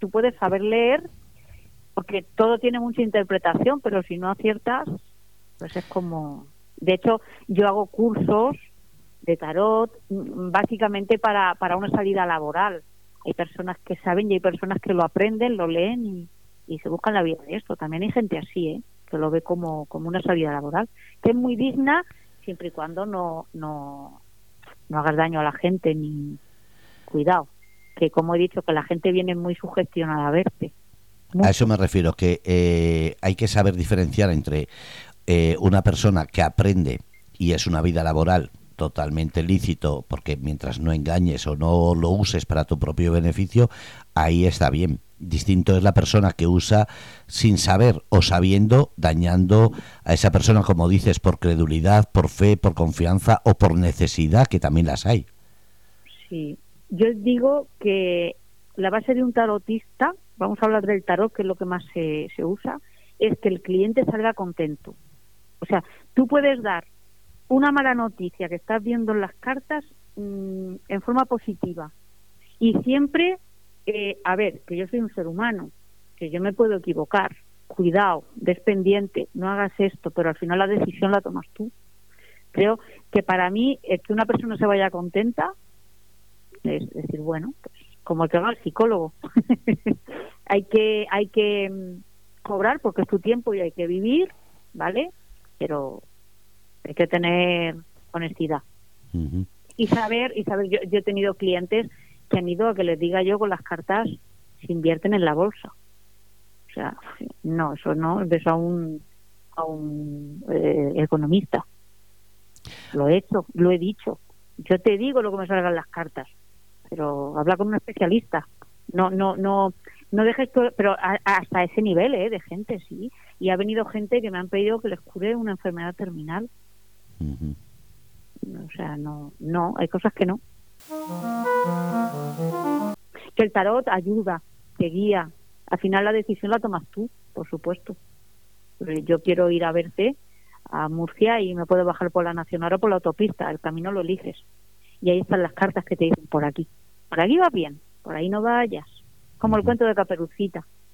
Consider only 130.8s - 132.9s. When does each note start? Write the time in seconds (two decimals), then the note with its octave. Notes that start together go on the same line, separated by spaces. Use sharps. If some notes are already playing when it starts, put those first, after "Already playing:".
130.90 D#4
131.07 F3
131.22 A#3
131.45 B4
131.65 F3
131.92 A#3
132.10 D3
132.37 E3
132.52 F4
132.64 D4
132.80 G#3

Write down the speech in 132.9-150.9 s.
Que el tarot ayuda, te guía. Al final la decisión la tomas tú, por supuesto. Yo quiero ir a verte a Murcia y me puedo bajar por la Nacional o por la autopista. El camino lo eliges. Y ahí están las cartas que te dicen por aquí. Por aquí va bien, por ahí no vayas. Como el cuento de Caperucita.